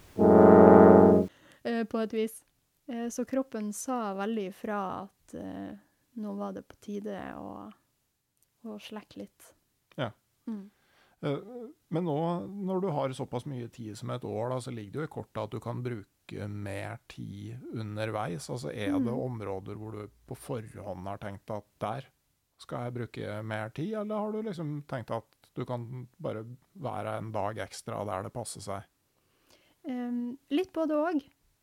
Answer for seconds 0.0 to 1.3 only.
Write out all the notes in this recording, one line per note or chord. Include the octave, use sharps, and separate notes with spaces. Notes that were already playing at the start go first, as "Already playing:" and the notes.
F#2 A2 G#3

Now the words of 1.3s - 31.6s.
eh, på et vis. Eh, så kroppen sa veldig ifra at eh, nå var det på tide å, å slekke litt. Ja. Mm. Eh, Men nå når du har såpass mye tid som et år, da, så ligger det jo i kortet at du kan bruke mer tid underveis. Altså Er det Mm. områder hvor du på forhånd har tenkt at der skal jeg bruke mer tid, eller har du liksom tenkt at du kan bare være en dag ekstra der det passer seg? Um, litt både òg.